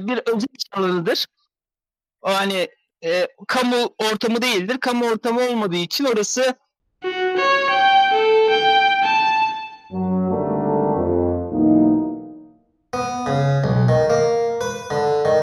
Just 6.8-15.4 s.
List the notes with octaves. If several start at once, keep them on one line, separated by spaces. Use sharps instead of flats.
F#4
C#5
G5
A4
G5
A5
F#2 F#3
G#1 D3 G3 A3 D4 A#4
F2
B1 E3 A#3 D#4
B3
C#3
B1
D#3
A#3
B4
D3
D#3